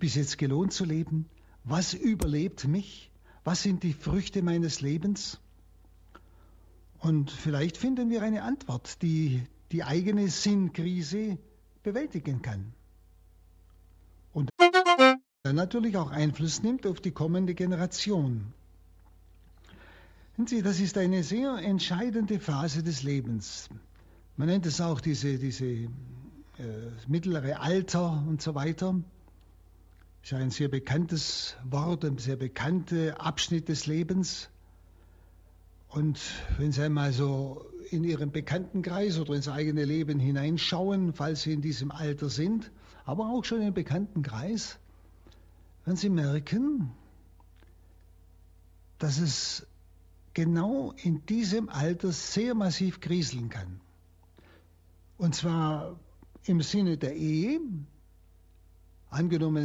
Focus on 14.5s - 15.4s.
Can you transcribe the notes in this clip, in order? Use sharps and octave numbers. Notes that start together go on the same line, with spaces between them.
F4
F#4
F4
C4